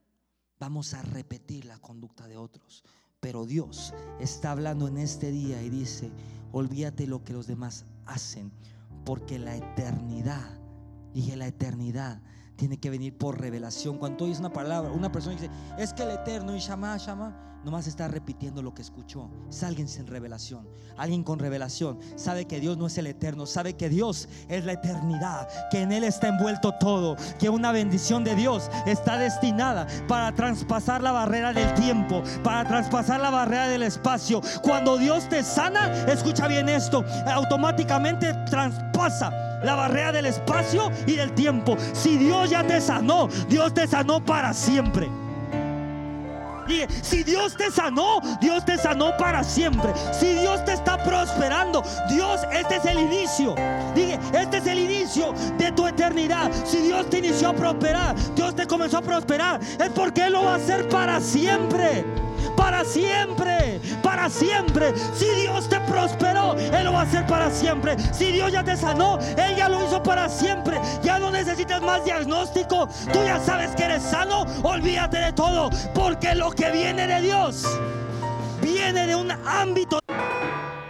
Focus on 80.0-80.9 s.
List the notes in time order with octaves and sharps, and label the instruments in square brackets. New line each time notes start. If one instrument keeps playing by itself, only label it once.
[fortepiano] B1 A2 E3 C#5
B4
B4
D2 D3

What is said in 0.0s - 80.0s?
Vamos a repetir la conducta de otros. Pero Dios está hablando en este día y dice, olvídate lo que los demás hacen, porque la eternidad, dije la eternidad, tiene que venir por revelación. Cuando oyes una palabra, una persona dice, es que el eterno y llama, llama, nomás está repitiendo lo que escuchó. Es alguien sin revelación. Alguien con revelación sabe que Dios no es el eterno, sabe que Dios es la eternidad, que en Él está envuelto todo, que una bendición de Dios está destinada para traspasar la barrera del tiempo, para traspasar la barrera del espacio. Cuando Dios te sana, escucha bien esto, automáticamente traspasa la barrera del espacio y del tiempo. Si Dios ya te sanó, Dios te sanó para siempre. Dije, si Dios te sanó, Dios te sanó para siempre. Si Dios te está prosperando, Dios, este es el inicio. Dije, este es el inicio de tu eternidad. Si Dios te inició a prosperar, Dios te comenzó a prosperar, es porque Él lo va a hacer para siempre. Para siempre, para siempre. Si Dios te prosperó, Él lo va a hacer para siempre. Si Dios ya te sanó, Él ya lo hizo para siempre. Ya no necesitas más diagnóstico. Tú ya sabes que eres sano. Olvídate de todo. Porque lo que viene de Dios viene de un ámbito